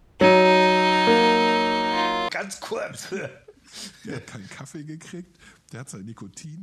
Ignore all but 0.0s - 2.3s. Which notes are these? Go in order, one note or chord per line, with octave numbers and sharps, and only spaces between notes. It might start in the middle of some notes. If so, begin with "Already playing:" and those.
F#3 D#4
A#3
F4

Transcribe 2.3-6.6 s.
ganz kurz. der hat keinen Kaffee gekriegt. Der hat sein Nikotin